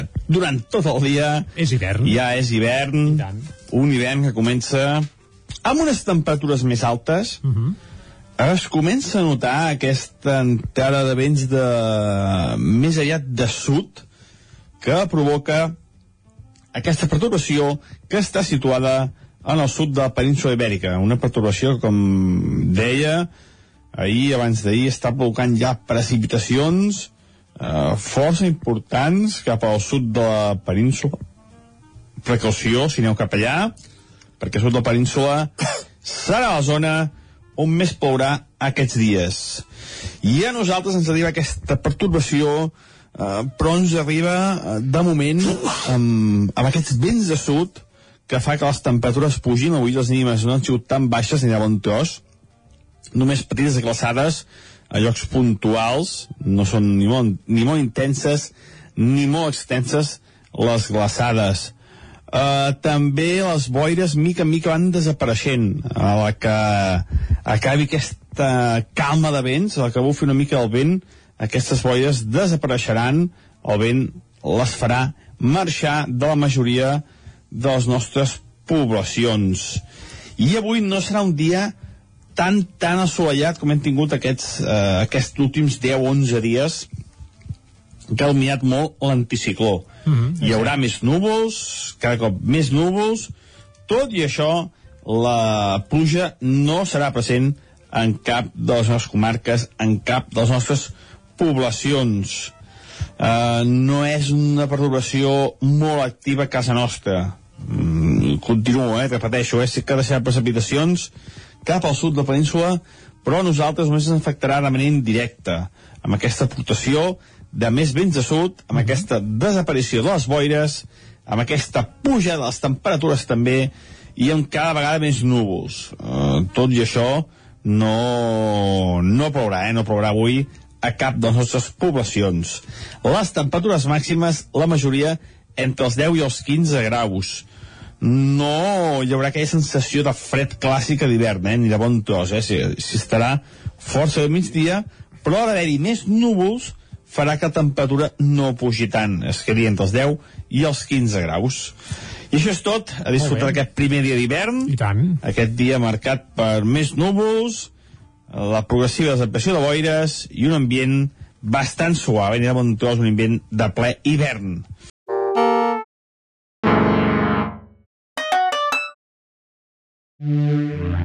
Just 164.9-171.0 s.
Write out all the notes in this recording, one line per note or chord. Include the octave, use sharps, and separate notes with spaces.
A#2 G4
A#3 A4
C#2 F#2 A#2 E3 G#3 A3
D#5
F#4
D5
E6
D3
F2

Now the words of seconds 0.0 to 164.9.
durant tot el dia... És hivern. Ja és hivern. Un hivern que comença amb unes temperatures més altes. Uh -huh. Es comença a notar aquesta entrada de vents de més aviat de sud que provoca aquesta perturbació que està situada en el sud de la península ibèrica. Una perturbació, com deia, ahir, abans d'ahir, està provocant ja precipitacions eh, força importants cap al sud de la península. Precaució, si aneu cap allà, perquè sud de la península serà la zona on més plourà aquests dies. I a nosaltres ens arriba aquesta perturbació, eh, però ens arriba, eh, de moment, amb, amb aquests vents de sud, que fa que les temperatures pugin, avui les mínimes no han sigut tan baixes ni de bon tros, només petites glaçades a llocs puntuals, no són ni molt, ni molt intenses ni molt extenses les glaçades. Uh, també les boires mica en mica van desapareixent a la que acabi aquesta calma de vents, a la que bufi una mica el vent aquestes boires desapareixeran el vent les farà marxar de la majoria de les nostres poblacions i avui no serà un dia tan, tan assolellat com hem tingut aquests, eh, aquests últims 10-11 dies que ha dominat molt l'anticicló. Mm -hmm. Hi haurà més núvols, cada cop més núvols, tot i això la pluja no serà present en cap de les nostres comarques, en cap de les nostres poblacions. Uh, no és una perturbació molt activa a casa nostra. Mm, continuo, eh, repeteixo, eh, sí que deixarà precipitacions cap al sud de la península, però a nosaltres només ens afectarà de manera indirecta, amb aquesta aportació de més vents de sud, amb aquesta desaparició de les boires, amb aquesta puja de les temperatures també, i amb cada vegada més núvols. Uh, tot i això, no, no plourà, eh? no plourà avui a cap de les nostres poblacions. Les temperatures màximes, la majoria, entre els 10 i els 15 graus. No hi haurà aquella sensació de fred clàssica d'hivern, eh? ni de bon tros, eh? si, si estarà força de migdia, però ha d'haver-hi més núvols farà que la temperatura no pugi tant, es quedi entre els 10 i els 15 graus. I això és tot, a disfrutar d'aquest primer dia d'hivern. Aquest dia marcat per més núvols, la progressiva desaparició de boires i un ambient bastant suau, eh? bon tros, un ambient de ple hivern.